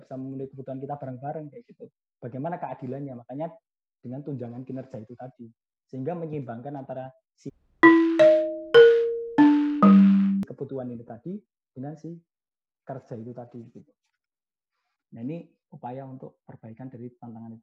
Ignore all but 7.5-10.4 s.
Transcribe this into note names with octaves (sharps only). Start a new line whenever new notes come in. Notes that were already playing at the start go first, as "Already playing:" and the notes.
E4
D#5
A#4
D4
G3